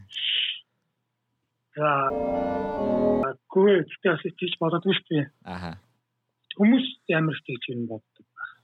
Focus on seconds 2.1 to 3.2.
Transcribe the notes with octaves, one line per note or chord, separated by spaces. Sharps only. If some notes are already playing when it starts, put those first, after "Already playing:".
Already playing: F2 D3 G3 A#3
D4
E2 B2 G#3 C#4